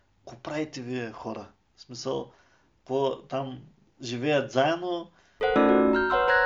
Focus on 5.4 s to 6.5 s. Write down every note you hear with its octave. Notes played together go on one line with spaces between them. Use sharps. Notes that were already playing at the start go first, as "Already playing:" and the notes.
A4 A#4 C5 F#5
A3 C#4 D#4 F4 D5 E6
F#4
A#5 F6 G6
B4 C#5 F#5 C6 E6
C5 A#5 F#6 G#6 A#6